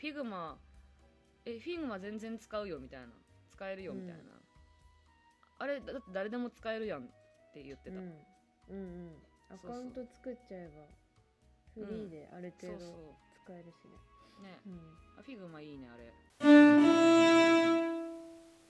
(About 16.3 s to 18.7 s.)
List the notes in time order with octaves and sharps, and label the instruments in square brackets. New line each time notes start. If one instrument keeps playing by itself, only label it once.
[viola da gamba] D4
E4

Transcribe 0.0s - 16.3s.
Figma え Figma 全然使うよ」みたいな「使えるよ」みたいな、うん。あれだって誰でも使えるやんって言ってた、うん。うんうん。アカウント作っちゃえばフリーである程度そうそう。使えるしね。ね。うん。あ Figma いいねあれ